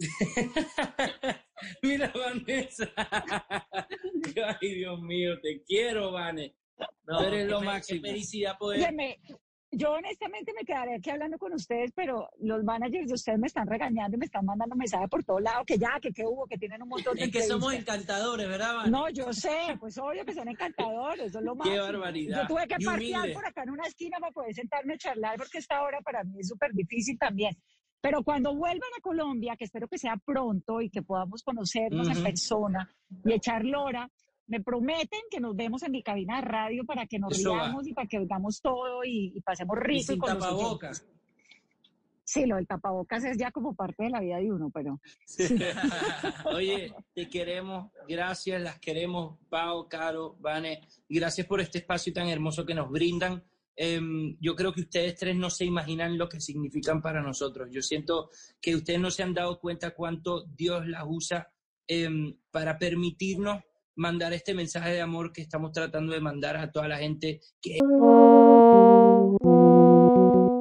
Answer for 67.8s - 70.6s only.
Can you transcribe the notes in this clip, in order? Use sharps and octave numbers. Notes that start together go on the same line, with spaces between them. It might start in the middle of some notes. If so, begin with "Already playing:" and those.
Already playing: C#4
A#3
G3
F3 B3
F#3
F#3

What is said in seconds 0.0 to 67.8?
Mira, Vanessa. Ay, Dios mío, te quiero, Vane. No, eres lo máximo. Qué felicidad poder. Óyeme, yo honestamente me quedaré aquí hablando con ustedes, pero los managers de ustedes me están regañando y me están mandando mensajes por todos lados, que ya, que qué hubo, que tienen un montón de Es que somos encantadores, ¿verdad? No, yo sé, pues obvio que son encantadores, es lo máximo. barbaridad. Yo tuve que parquear por acá en una esquina para poder sentarme a charlar, porque esta hora para mí es súper difícil también. Pero cuando vuelvan a Colombia, que espero que sea pronto y que podamos conocernos en Ujú. persona y echar lora, me prometen que nos vemos en mi cabina de radio para que nos Eso va. riamos y para que oigamos todo y, y pasemos Y rico. sin con los tapabocas. Sí, lo del tapabocas es ya como parte de la vida de uno, pero Oye, te queremos, gracias, las queremos, Pau, Caro, Vane, gracias por este espacio tan hermoso que nos brindan. Em, yo creo que ustedes tres no se imaginan lo que significan para nosotros. Yo siento que ustedes no se han dado cuenta cuánto Dios las usa em, para permitirnos mandar este mensaje de amor que estamos tratando de mandar a toda la gente, que